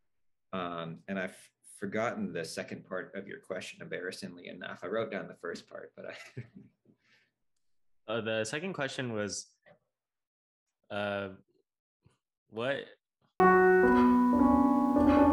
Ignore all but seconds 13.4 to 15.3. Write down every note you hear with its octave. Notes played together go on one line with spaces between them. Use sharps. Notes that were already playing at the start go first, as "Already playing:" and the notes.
Already playing: F#3 F#4
B3
D4
C#4
D4
C#4
D4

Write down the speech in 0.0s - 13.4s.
um, and i've forgotten the second part of your question embarrassingly enough i wrote down the first part but i Uh, the second question was, uh, what,